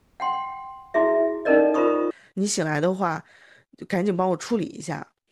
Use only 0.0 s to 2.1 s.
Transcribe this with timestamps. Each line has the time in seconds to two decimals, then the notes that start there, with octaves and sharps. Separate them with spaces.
0.20 F#5 G5 C6
0.94 E4 F#4 G#4 E5
1.45 C#4 D#4 A4 A#4 D5 D#5
1.74 F4 A#4 C5 B5 C#6 D#6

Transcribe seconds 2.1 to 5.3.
你醒来的话，就赶紧帮我处理一下。